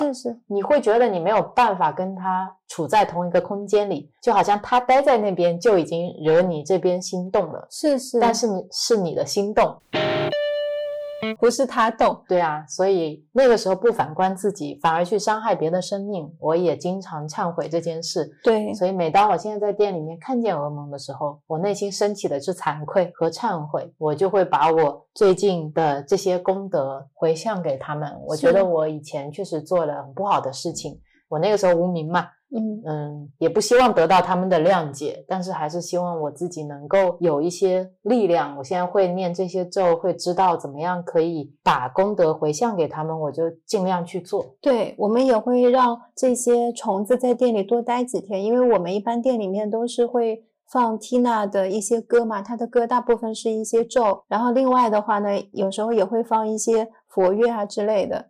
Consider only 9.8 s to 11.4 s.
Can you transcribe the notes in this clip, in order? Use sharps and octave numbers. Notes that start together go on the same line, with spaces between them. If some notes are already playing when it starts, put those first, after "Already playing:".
D3 F4 G4 G#4 D#5
D5
A3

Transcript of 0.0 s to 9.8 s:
是是，你会觉得你没有办法跟它处在同一个空间里，就好像他待在那边就已经惹你这边心动了，是是，但是你是你的心动。